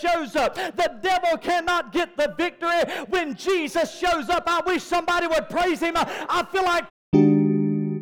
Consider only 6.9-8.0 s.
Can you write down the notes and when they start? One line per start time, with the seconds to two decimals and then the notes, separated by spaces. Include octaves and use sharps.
7.13 D#3 G#3 D4 F#4 G4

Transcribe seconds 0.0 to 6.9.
shows up. The devil cannot get the victory when Jesus shows up. I wish somebody would praise him. I feel like